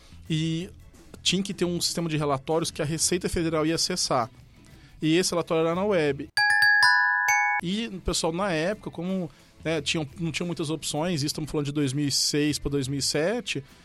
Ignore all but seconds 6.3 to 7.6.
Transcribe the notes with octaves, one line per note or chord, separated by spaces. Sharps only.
G#5 G#6
A6
G#6
B5 F#6 A6
G#5 C#7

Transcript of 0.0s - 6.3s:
e tinha que ter um sistema de relatórios que a Receita Federal ia acessar. E esse relatório era na web.